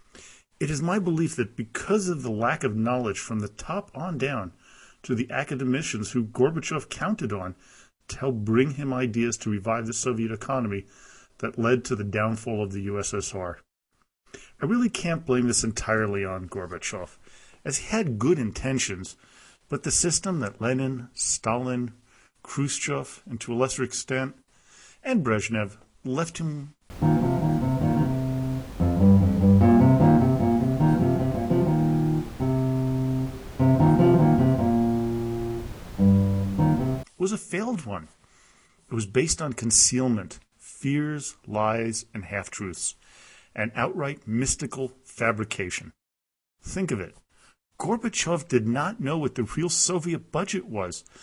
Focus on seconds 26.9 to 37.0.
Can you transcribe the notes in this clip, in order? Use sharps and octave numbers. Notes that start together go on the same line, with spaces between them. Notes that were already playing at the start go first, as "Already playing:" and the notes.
A#2 D#3
C3 F3
A#2 D#3
C3
A#2 D#3
D#3
C3
F2
G2
F2
G2
A#2
C3
A#2 D#3
C3
A#2
C3
A#2 D#3
C3 F3
C3
A#2
C3 F3
A#2 D#3
C3
C3
A#2 D#3
C3 F3
A#2 D#3
C3
A#2
G2
A#2 D#3
C3